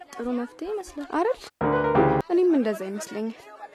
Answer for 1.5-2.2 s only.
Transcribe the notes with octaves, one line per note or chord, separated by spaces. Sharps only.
D2 D3 A#4
B4
A#4
D2 C#3 E3 G4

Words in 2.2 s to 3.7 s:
እኔም እንደዛ ይመስለኛል።